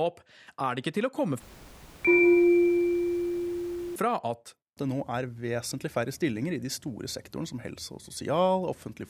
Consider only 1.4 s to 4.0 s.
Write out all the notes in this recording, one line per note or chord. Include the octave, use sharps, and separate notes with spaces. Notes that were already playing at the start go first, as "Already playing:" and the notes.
F4 D7